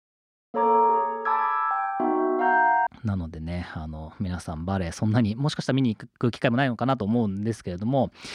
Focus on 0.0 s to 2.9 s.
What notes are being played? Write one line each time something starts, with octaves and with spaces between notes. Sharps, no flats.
A#3 A4 C#5 A#5 D6 G#6
G#4
G#5 A5 B5 D6 E6 G#6
G5
B3 D#4 F#4 E5
F5 F#5 A#5 G6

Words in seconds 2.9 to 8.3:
なのでねあの皆さんバレエそんなにもしかしたら見に行く機会もないのかなと思うんですけれども